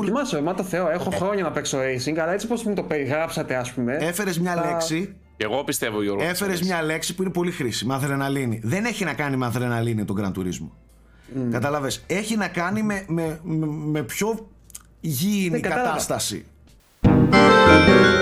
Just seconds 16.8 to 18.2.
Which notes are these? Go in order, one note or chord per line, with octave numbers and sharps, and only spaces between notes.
G2 B2 D#3
G3 A#3 D4 G4 C6 E6 C7
A4 C5 G6
F2 D#3 F6 G6 D7
B2 G3 C#5 A#6
F#6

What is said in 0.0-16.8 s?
δοκιμάσω, μα το Θεό. Έχω χρόνια να παίξω racing, αλλά έτσι όπως μου το περιγράψατε ας πούμε. Έφερες μια θα- λέξη. και εγώ πιστεύω, Γιώργο. Έφερες μια λέξη που είναι πολύ χρήσιμη. Αδρεναλίνη. Δεν έχει να κάνει με αδρεναλίνη τον Gran Turismo. Κατάλαβε. Έχει να κάνει με, με, με, με πιο γήινη Ναι, κατάλαβα. κατάσταση.